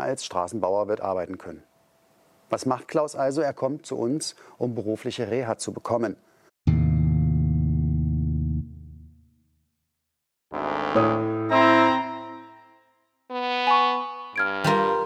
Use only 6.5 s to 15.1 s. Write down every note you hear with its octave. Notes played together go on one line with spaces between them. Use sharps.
D#2 A2 C3
G#1 D2
A2 C#5 D#6
C4 E4 A#5
B3
G#5 B5 C#6
G2 F6 G#6 D7
G3 F4 A#4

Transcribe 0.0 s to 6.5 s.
als Straßenbauer wird arbeiten können. Was macht Klaus also? Er kommt zu uns, um berufliche Reha zu bekommen.